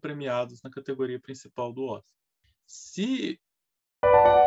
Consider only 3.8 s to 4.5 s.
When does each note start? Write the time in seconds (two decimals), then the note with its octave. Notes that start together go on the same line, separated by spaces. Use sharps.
4.03 B4 D5
4.13 F#5 A5
4.25 D5 F#5